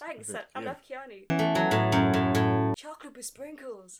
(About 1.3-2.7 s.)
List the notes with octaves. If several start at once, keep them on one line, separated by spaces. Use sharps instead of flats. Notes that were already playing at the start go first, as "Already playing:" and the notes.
Already playing: E3 B3 C#4
A3
F#3
A2
F#2
A2
A2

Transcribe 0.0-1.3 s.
Thanks, think. I, I yeah. love Keanu.